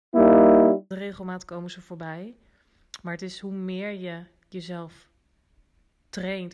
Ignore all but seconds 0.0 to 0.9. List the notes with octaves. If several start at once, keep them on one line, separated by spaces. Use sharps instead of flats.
G3 A#3 D#4 E4